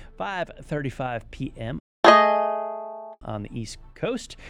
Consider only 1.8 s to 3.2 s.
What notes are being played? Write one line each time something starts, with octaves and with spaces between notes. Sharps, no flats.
A3 G#4 D#5